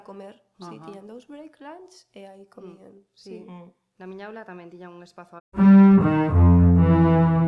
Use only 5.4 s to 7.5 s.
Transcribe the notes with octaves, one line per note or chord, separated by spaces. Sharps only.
G3
D#3
F2
E3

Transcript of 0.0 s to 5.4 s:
comer. Si sí, tiñan dous break lunch e aí comían. Mm. Sí. sí. Mm. Na miña aula tamén tiñan un espazo